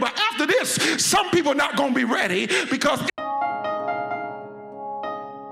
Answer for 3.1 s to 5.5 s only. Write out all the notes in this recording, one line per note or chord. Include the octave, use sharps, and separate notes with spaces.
C#4 D#5
F5
G#3
D#5
C#3
F5
C#4 F5
G#3
C#4
C#3 D#5
C#4